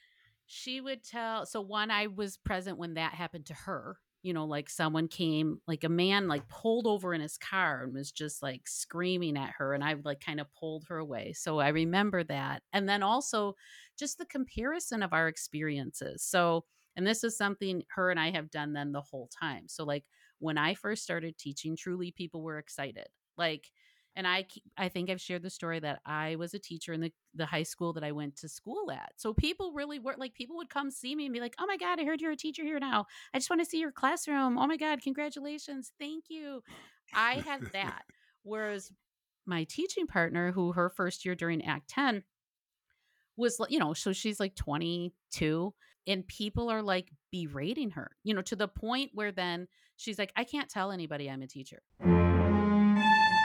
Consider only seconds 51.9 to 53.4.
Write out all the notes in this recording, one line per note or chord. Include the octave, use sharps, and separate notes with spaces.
F2
G#3
A5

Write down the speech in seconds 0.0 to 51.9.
she would tell so one I was present when that happened to her. You know, like someone came, like a man like pulled over in his car and was just like screaming at her and I like kind of pulled her away. So I remember that. And then also just the comparison of our experiences. So and this is something her and I have done then the whole time. So like when I first started teaching, truly people were excited. Like, and I, I think I've shared the story that I was a teacher in the, the high school that I went to school at. So people really were like, people would come see me and be like, oh my God, I heard you're a teacher here now. I just want to see your classroom. Oh my God, congratulations. Thank you. I had that. Whereas my teaching partner, who her first year during Act 10 was, like, you know, so she's like 22 and people are like berating her, you know, to the point where then she's like, I can't tell anybody I'm a teacher.